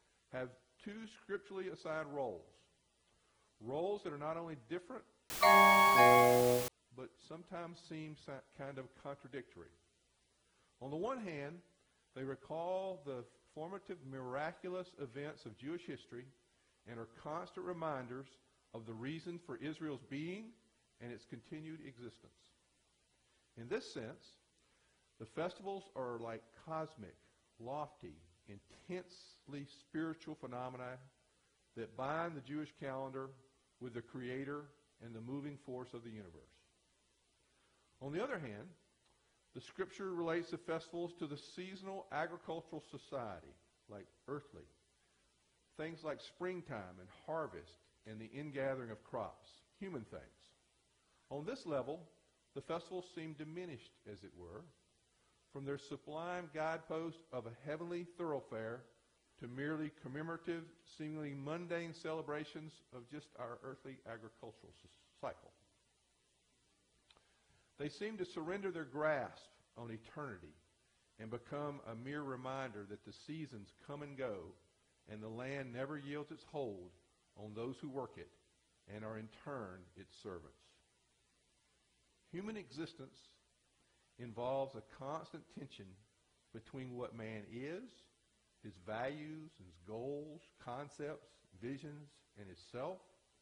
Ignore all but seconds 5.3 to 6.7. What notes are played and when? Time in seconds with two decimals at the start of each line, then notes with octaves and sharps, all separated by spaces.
5.43 G3 G4 D#5 F5 G#5 A#5 C#6
5.96 B2 D#5 F5 G#5 G#6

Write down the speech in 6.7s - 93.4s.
but sometimes seem kind of contradictory. On the one hand, they recall the formative, miraculous events of Jewish history and are constant reminders of the reason for Israel's being and its continued existence. In this sense, the festivals are like cosmic, lofty, intensely spiritual phenomena that bind the Jewish calendar with the Creator and the moving force of the universe. On the other hand, the scripture relates the festivals to the seasonal agricultural society, like earthly. Things like springtime and harvest and the ingathering of crops, human things. On this level, the festivals seem diminished, as it were, from their sublime guidepost of a heavenly thoroughfare to merely commemorative, seemingly mundane celebrations of just our earthly agricultural cycle. They seem to surrender their grasp on eternity and become a mere reminder that the seasons come and go and the land never yields its hold on those who work it and are in turn its servants. Human existence involves a constant tension between what man is, his values, his goals, concepts, visions, and his self,